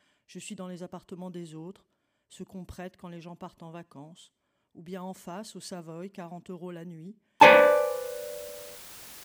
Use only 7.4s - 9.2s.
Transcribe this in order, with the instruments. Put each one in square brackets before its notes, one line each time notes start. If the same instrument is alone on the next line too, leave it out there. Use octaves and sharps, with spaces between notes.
[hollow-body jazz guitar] B4 C5 D5 G#5 A5